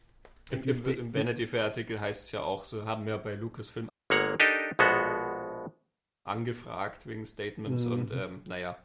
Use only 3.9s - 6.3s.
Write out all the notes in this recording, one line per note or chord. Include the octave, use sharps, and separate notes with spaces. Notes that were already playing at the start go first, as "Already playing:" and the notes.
G1 G#3 A#3 C#5 F#5 A#5
D4 D#4 G4 A4 A#4 D#5
A#1 B2 G#3 B3 F#4 A4